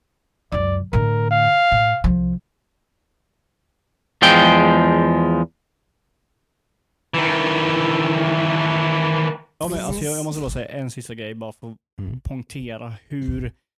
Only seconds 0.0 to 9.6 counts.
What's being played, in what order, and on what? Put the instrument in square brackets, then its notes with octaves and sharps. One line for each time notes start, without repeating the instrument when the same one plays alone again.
[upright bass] C#2 F#2 [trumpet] D5
[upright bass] A2 D3 [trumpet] A#4
[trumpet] F5
[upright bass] A2
C2 F3
[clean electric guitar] E2 F3 G#3 G5
[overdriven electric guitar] D#3 E3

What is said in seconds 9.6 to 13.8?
Ja, men alltså, jag, jag måste bara säga en sista grej bara för att Mm. poängtera hur